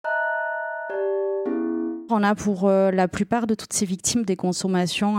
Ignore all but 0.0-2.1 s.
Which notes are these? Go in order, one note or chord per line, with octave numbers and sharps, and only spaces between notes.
D#5 E5 A5 A#5 F#6
G4 D5 A5
B3 C#4 E4 G#4